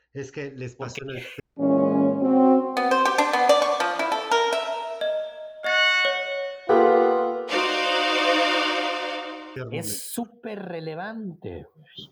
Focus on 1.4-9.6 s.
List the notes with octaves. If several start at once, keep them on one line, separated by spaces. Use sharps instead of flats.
A#2 E3 G#3 C#4
C4 F#4
B3
C5
G4
D4
B3
D5
C#6
F3
E4
A4
A#4
E5
D#5
F#4 D#5 F#5 A6
C#5
A#3 B3 F4 G4 A4
D#4 F#4 C5 D5 F5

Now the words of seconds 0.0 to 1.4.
Es que les pasó el